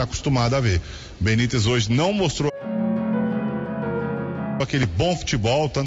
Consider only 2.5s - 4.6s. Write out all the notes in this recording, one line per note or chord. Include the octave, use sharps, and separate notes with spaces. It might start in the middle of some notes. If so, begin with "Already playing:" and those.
Already playing: C#5
C3 D#3 F#3 A3
F2
C3 D#3 F#3 A3
F2 B4
C#3 E3 G#3
F2
C#3 E3 G#3
F2 A#4
C#3 E3 G#3
F2
C#3 E3 G#3